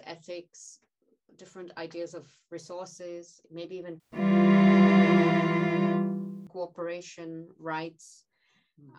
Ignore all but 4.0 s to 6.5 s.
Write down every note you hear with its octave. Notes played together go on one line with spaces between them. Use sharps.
E3 G3 F4